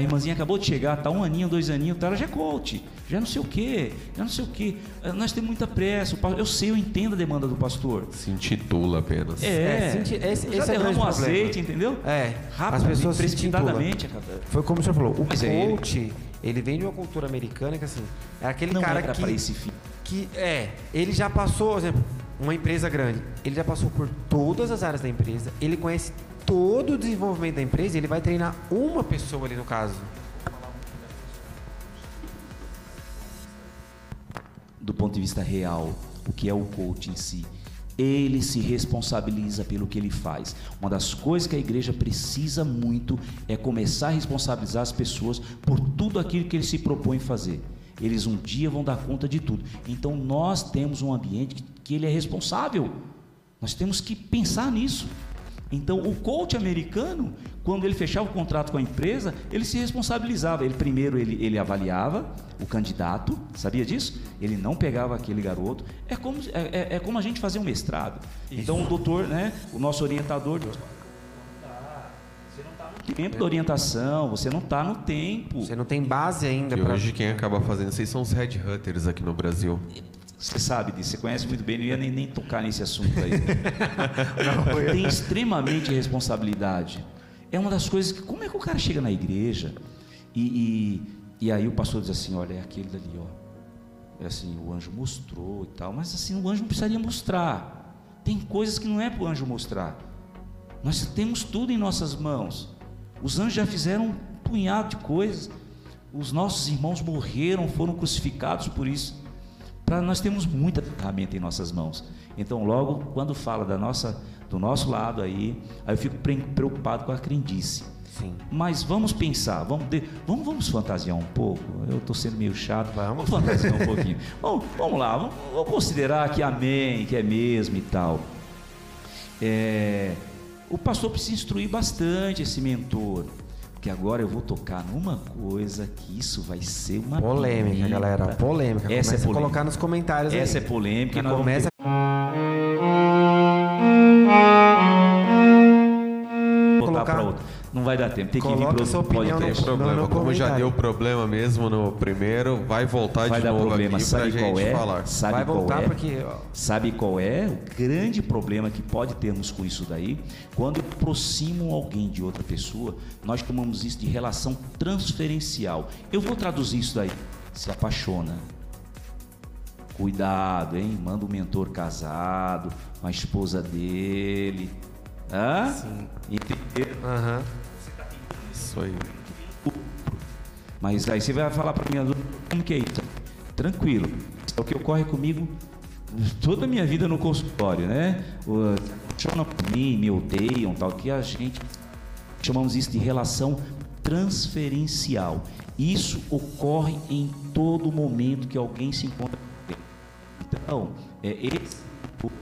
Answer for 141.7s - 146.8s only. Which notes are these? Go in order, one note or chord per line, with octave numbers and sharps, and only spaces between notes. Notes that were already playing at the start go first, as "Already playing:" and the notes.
C#3
D#3
F3
A#3
G#3
F#3
A#3
A#3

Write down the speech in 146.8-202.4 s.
vamos a colocar para outro. Não vai dar tempo, tem que vir para outro opinião Não tem problema, no como já deu problema mesmo no primeiro, vai voltar vai de novo problema. aqui sabe pra qual gente é? falar. Sabe vai qual voltar é? porque sabe qual é o grande problema que pode termos com isso daí? Quando aproximam alguém de outra pessoa, nós tomamos isso de relação transferencial. Eu vou traduzir isso daí. Se apaixona Cuidado, hein? Manda um mentor casado, uma esposa dele. Hã? Sim. Entendeu? Aham. Uhum. Isso aí. Mas aí você vai falar para mim, como que é isso? Tranquilo. É o que ocorre comigo toda a minha vida no consultório, né? Chamam por mim, me odeiam, tal, que a gente chamamos isso de relação transferencial. Isso ocorre em todo momento que alguém se encontra então, é, esse,